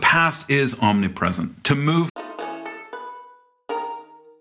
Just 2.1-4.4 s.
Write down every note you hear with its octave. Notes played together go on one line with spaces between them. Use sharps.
A3 D#4 F4
E3 A3 C#4
A4
B4
D#3 A#4 A#5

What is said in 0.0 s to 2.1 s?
past is omnipresent. To move